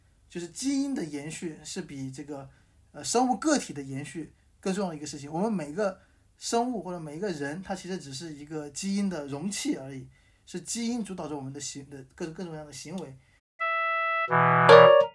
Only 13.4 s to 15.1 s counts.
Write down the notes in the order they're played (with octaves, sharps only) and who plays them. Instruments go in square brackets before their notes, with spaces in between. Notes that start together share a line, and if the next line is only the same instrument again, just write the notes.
[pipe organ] E5
B2 E3
[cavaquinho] A#4 [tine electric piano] C#5 D5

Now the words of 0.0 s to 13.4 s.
就是基因的延续是比这个呃生物个体的延续更重要的一个事情。我们每个生物或者每一个人，它其实只是一个基因的容器而已，是基因主导着我们的行的各种各种各样的行为。